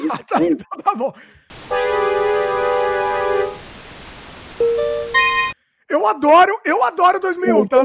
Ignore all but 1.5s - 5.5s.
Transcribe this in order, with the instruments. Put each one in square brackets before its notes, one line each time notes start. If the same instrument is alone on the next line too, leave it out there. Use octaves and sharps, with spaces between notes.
[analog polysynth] G4 G#4 B4 D5
[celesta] A#4
[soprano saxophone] D5
[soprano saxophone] C6 [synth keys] A#6 D#7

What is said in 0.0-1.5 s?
Ah, tá, então tá bom.